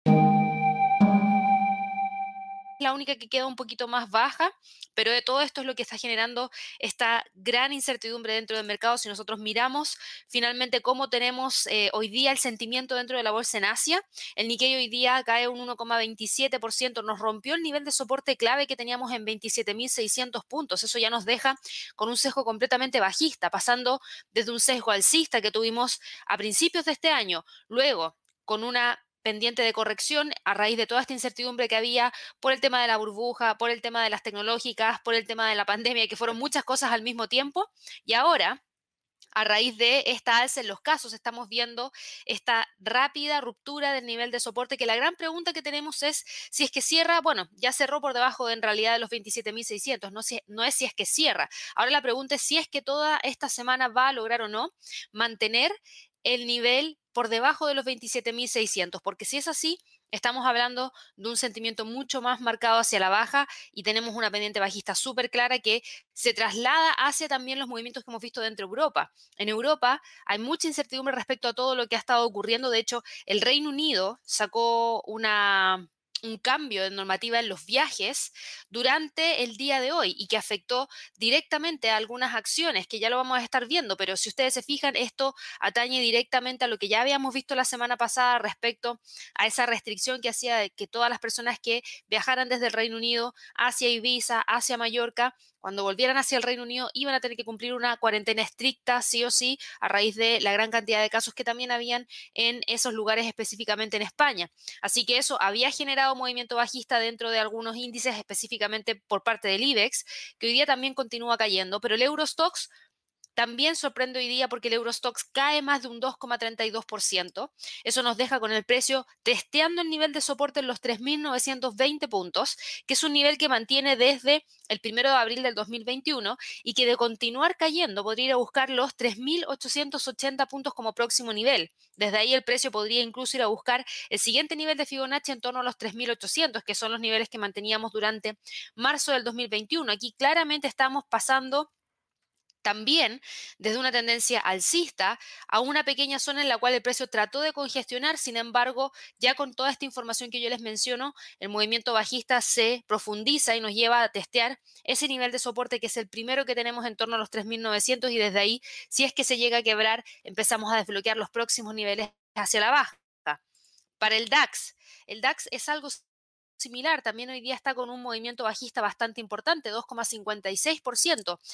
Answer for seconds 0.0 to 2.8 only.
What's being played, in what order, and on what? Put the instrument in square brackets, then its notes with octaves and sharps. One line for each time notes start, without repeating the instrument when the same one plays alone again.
[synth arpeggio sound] D#3 G#3 [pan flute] G5
[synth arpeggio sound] G3 G#3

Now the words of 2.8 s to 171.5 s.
la única que queda un poquito más baja, pero de todo esto es lo que está generando esta gran incertidumbre dentro del mercado. Si nosotros miramos finalmente cómo tenemos eh, hoy día el sentimiento dentro de la bolsa en Asia, el Nikkei hoy día cae un 1,27%, nos rompió el nivel de soporte clave que teníamos en 27.600 puntos. Eso ya nos deja con un sesgo completamente bajista, pasando desde un sesgo alcista que tuvimos a principios de este año, luego con una pendiente de corrección a raíz de toda esta incertidumbre que había por el tema de la burbuja, por el tema de las tecnológicas, por el tema de la pandemia, que fueron muchas cosas al mismo tiempo. Y ahora, a raíz de esta alza en los casos, estamos viendo esta rápida ruptura del nivel de soporte, que la gran pregunta que tenemos es si es que cierra, bueno, ya cerró por debajo de, en realidad de los 27.600, no, no es si es que cierra. Ahora la pregunta es si es que toda esta semana va a lograr o no mantener el nivel por debajo de los 27.600, porque si es así, estamos hablando de un sentimiento mucho más marcado hacia la baja y tenemos una pendiente bajista súper clara que se traslada hacia también los movimientos que hemos visto dentro de Europa. En Europa hay mucha incertidumbre respecto a todo lo que ha estado ocurriendo. De hecho, el Reino Unido sacó una un cambio de normativa en los viajes durante el día de hoy y que afectó directamente a algunas acciones que ya lo vamos a estar viendo, pero si ustedes se fijan, esto atañe directamente a lo que ya habíamos visto la semana pasada respecto a esa restricción que hacía que todas las personas que viajaran desde el Reino Unido hacia Ibiza, hacia Mallorca, cuando volvieran hacia el Reino Unido iban a tener que cumplir una cuarentena estricta, sí o sí, a raíz de la gran cantidad de casos que también habían en esos lugares específicamente en España. Así que eso había generado movimiento bajista dentro de algunos índices, específicamente por parte del IBEX, que hoy día también continúa cayendo, pero el Eurostox también sorprende hoy día porque el Eurostox cae más de un 2,32%. Eso nos deja con el precio testeando el nivel de soporte en los 3.920 puntos, que es un nivel que mantiene desde el 1 de abril del 2021 y que de continuar cayendo podría ir a buscar los 3.880 puntos como próximo nivel. Desde ahí el precio podría incluso ir a buscar el siguiente nivel de Fibonacci en torno a los 3.800, que son los niveles que manteníamos durante marzo del 2021. Aquí claramente estamos pasando también desde una tendencia alcista a una pequeña zona en la cual el precio trató de congestionar, sin embargo, ya con toda esta información que yo les menciono, el movimiento bajista se profundiza y nos lleva a testear ese nivel de soporte que es el primero que tenemos en torno a los 3.900 y desde ahí, si es que se llega a quebrar, empezamos a desbloquear los próximos niveles hacia la baja. Para el DAX, el DAX es algo similar, también hoy día está con un movimiento bajista bastante importante, 2,56%.